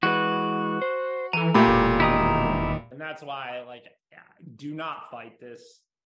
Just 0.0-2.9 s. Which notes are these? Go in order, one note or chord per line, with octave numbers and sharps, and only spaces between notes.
E3 G#3 F#4 B4
C5
E3 A4 A#5 D#7
A#2 A3 G4 B5
E1
D#3 E4 D#5 G5 A#5 D#6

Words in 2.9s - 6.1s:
And that's why I like do not fight this.